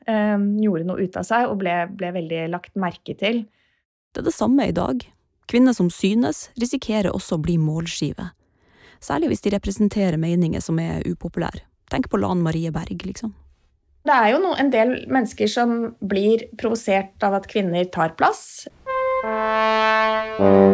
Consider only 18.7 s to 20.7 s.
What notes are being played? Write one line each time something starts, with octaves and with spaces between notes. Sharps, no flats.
C5
A3
G2 G#3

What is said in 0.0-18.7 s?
Eh, gjorde noe ut av seg og ble, ble veldig lagt merke til. Det er det samme i dag. Kvinner som synes, risikerer også å bli målskive. Særlig hvis de representerer meninger som er upopulære. Tenk på Lan Marie Berg, liksom. Det er jo en del mennesker som blir provosert av at kvinner tar plass.